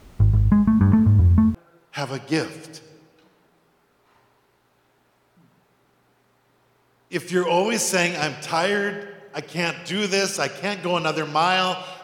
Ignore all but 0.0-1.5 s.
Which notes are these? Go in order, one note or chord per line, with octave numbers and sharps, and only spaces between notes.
G#1
G#1
G#3
A3
G2
A3
G#2
F2
A3